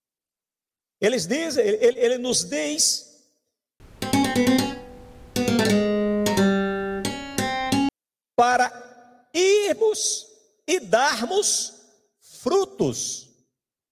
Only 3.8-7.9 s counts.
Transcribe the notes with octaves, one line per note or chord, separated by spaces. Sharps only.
C4
C#4
C4
B3
C4
C#4
B3
A#3
A3
G3
G#3
F#3
G3
C#4
C4
C#4